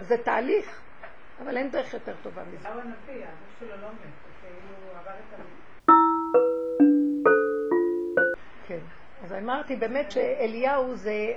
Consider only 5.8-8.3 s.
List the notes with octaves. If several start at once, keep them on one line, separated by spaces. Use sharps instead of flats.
E4 E6
B4
D4
A4 C5
F4
C5